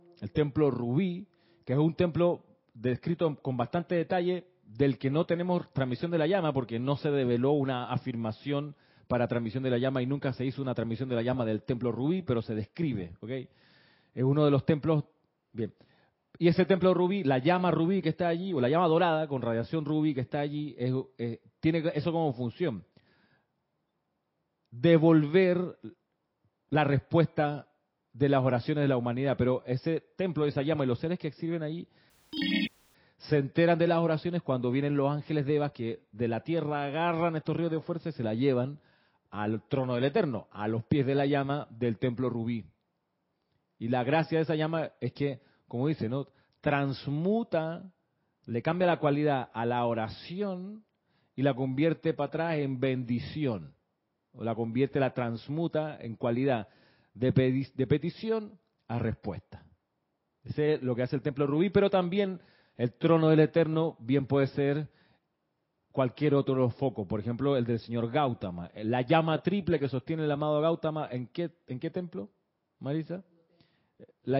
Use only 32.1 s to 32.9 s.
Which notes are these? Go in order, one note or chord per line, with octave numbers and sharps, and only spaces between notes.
F#3 G#3 A3 C#4 D#4